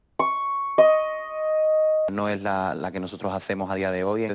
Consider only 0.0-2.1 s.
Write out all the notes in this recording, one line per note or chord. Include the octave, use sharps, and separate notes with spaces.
C#6
D#5